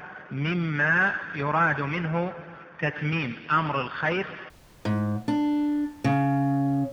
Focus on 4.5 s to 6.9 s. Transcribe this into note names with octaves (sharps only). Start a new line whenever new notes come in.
G#2
D4
C#3